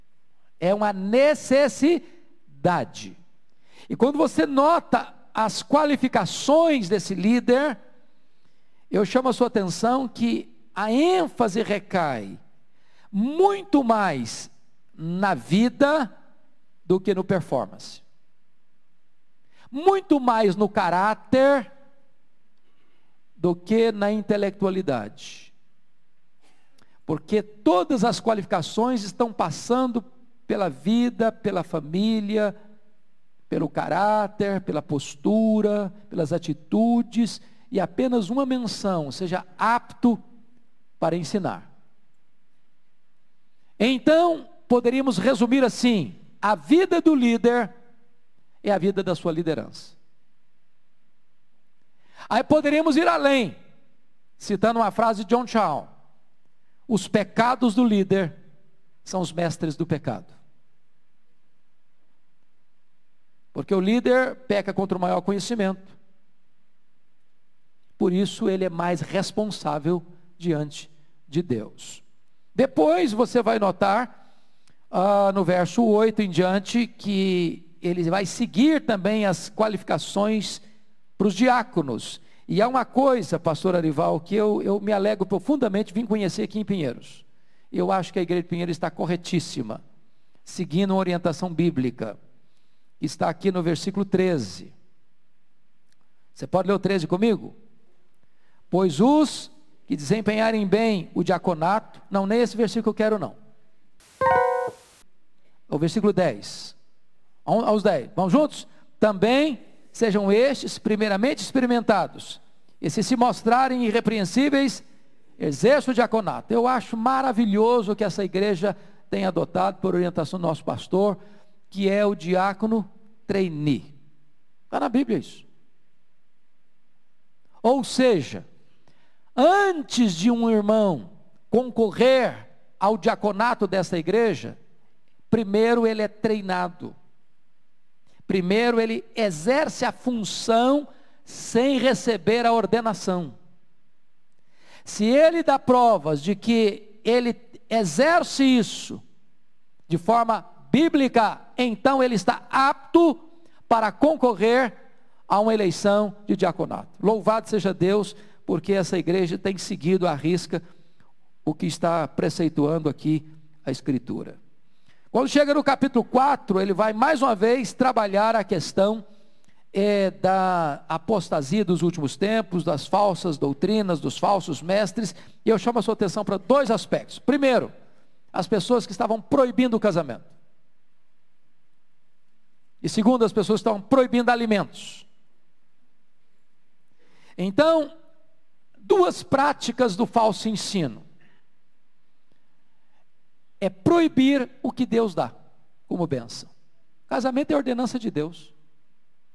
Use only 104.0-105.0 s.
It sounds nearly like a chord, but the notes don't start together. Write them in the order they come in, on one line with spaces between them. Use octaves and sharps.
C5 A#5 F#5 B4